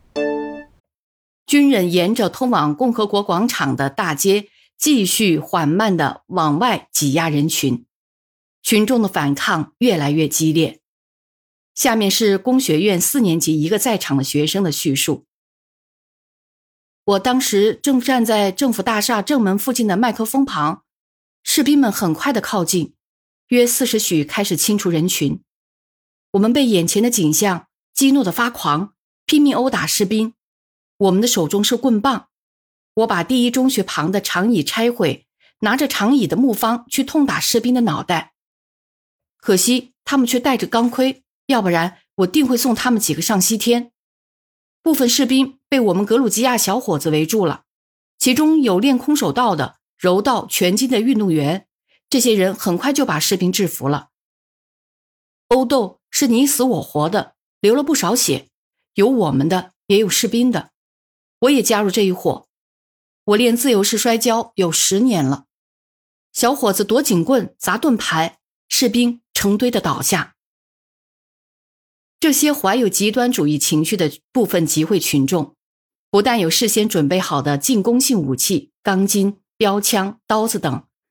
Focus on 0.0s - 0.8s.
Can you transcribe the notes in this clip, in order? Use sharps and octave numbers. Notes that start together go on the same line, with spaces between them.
D3 A3 D4 A5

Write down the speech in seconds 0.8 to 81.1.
军人沿着通往共和国广场的大街，继续缓慢地往外挤压人群，群众的反抗越来越激烈。下面是工学院四年级一个在场的学生的叙述：我当时正站在政府大厦正门附近的麦克风旁，士兵们很快的靠近，约四时许开始清除人群。我们被眼前的景象激怒得发狂，拼命殴打士兵。我们的手中是棍棒，我把第一中学旁的长椅拆毁，拿着长椅的木方去痛打士兵的脑袋。可惜他们却带着钢盔，要不然我定会送他们几个上西天。部分士兵被我们格鲁吉亚小伙子围住了，其中有练空手道的、柔道、拳击的运动员。这些人很快就把士兵制服了。殴斗是你死我活的，流了不少血，有我们的，也有士兵的。我也加入这一伙。我练自由式摔跤有十年了。小伙子夺警棍砸盾牌，士兵成堆的倒下。这些怀有极端主义情绪的部分集会群众，不但有事先准备好的进攻性武器——钢筋、标枪、刀子等，